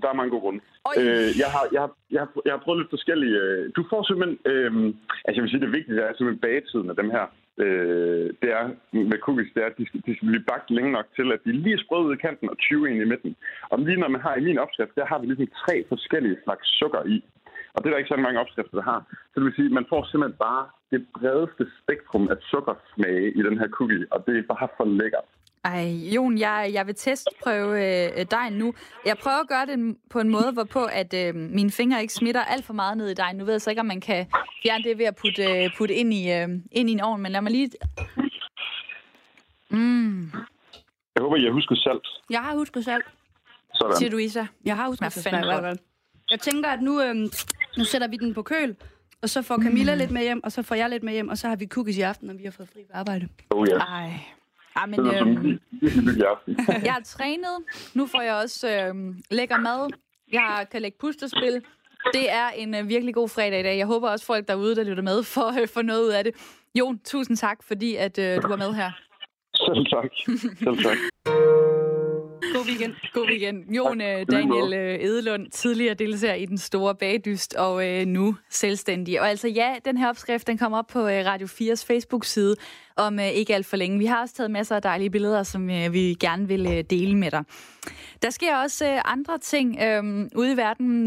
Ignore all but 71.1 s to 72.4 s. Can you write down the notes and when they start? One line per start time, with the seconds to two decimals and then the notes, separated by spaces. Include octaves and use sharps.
71.26 D#3 F3 A#4